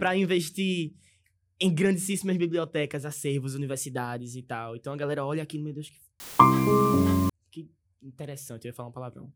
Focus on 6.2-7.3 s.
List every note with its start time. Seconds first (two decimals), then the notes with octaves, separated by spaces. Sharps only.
6.39 C2 C6 D6
6.67 G#3
6.93 F#2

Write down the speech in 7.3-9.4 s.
que interessante. Eu ia falar um palavrão.